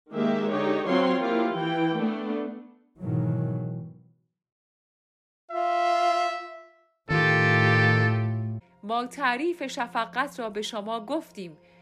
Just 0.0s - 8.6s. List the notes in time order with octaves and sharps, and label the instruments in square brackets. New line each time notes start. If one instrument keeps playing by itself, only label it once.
[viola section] D#3 G#3 A#3 G4 E5
D3 D#4 G4 C#5
F#3 C4 F4 C#5 C6
A#3 E4 F4 G4
E3 G5
A3 B3 D4
[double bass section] G#2 B2 D#3 E3 F#3
[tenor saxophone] F4 [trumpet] E5
[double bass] A2 [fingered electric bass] D#3 [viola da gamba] F4 G4 [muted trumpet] A4